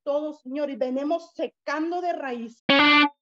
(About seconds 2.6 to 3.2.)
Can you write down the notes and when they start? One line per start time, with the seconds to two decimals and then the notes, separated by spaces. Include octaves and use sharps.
2.70 C#4
2.79 D4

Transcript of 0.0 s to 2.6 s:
todo, Señor, y venimos secando de raíz,